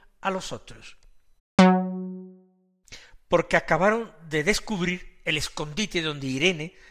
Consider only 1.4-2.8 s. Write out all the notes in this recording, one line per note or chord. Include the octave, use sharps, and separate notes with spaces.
F#3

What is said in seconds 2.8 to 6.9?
porque acabaron de descubrir el escondite donde Irene